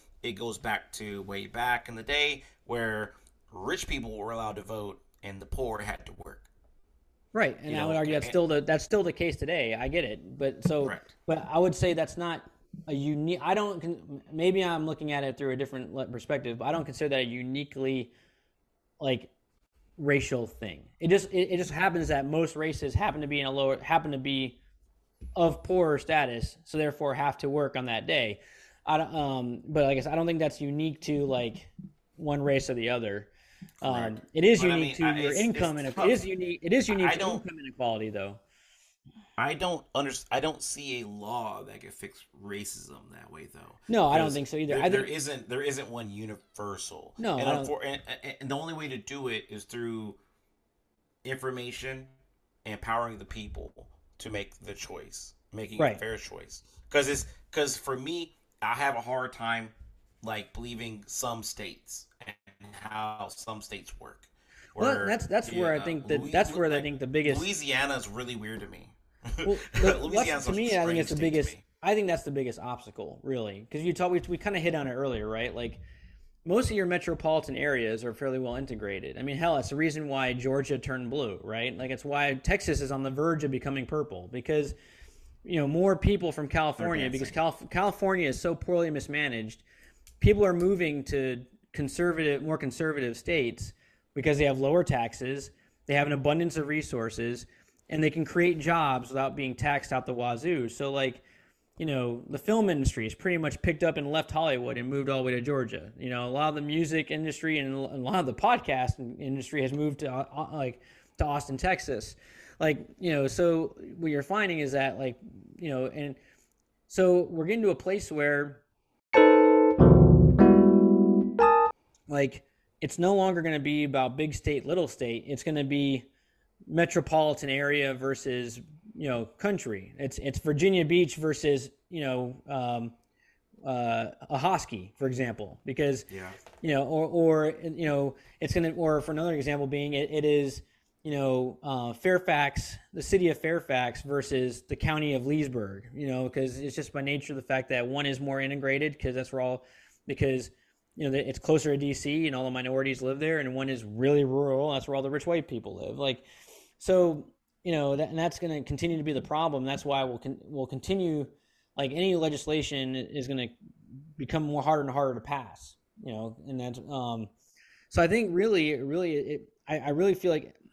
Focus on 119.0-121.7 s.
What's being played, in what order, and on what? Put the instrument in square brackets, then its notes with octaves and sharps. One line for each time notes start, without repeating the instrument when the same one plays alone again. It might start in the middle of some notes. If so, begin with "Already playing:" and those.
[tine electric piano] D#4 A4 B4 C5 A5 C#7
B1 E2 B2 D3 D#3 F3
G3 G#3 B3 E4 F#4
A#4 G#5 A5 D#6